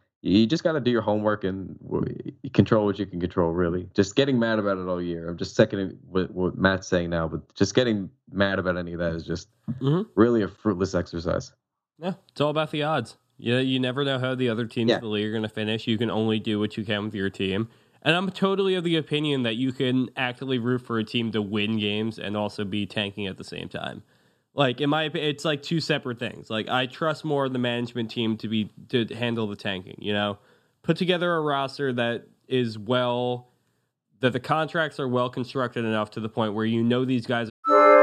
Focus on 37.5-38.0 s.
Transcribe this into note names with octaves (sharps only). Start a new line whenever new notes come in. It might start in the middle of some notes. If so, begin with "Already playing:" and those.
D4 G#4 C5 E6